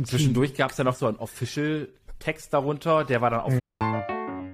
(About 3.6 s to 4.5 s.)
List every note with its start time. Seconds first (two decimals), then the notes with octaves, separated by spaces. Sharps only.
3.81 A2 A5 C6 C7
3.93 D5 F5
4.09 A3 F#4
4.27 F#2